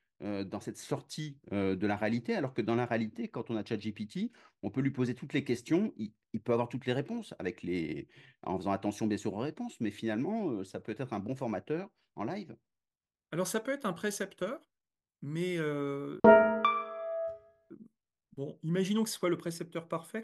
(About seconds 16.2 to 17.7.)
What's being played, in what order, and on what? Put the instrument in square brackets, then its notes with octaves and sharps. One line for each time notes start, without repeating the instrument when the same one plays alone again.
[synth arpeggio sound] A3 [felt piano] G#4 E5 [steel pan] A#4
[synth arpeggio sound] D6